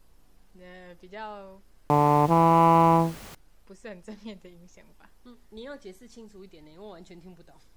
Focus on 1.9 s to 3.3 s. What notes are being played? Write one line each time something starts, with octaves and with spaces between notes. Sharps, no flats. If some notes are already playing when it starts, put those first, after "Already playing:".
Already playing: D3
E3